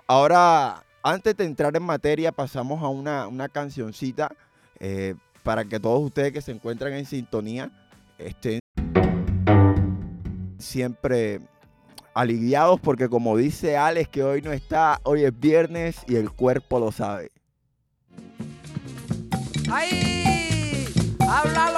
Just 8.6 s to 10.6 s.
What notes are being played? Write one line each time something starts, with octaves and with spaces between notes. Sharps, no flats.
E2
F#2
F2
F#2
G#2
G2
F#2
F2
F#2